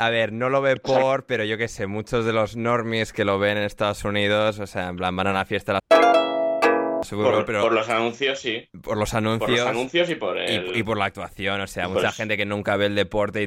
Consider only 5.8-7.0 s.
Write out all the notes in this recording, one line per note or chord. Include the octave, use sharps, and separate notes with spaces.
C#3 E3 A#3 E5
F5
E5
C#3 E3 A#3